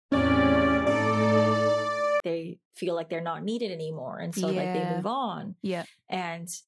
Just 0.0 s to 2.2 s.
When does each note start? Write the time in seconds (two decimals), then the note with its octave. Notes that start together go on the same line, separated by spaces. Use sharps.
0.12 E2 A2 C3 C#4 D5
0.87 A2 D#4 A4 D5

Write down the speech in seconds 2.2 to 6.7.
they feel like they're not needed anymore and so like they move on Yeah. and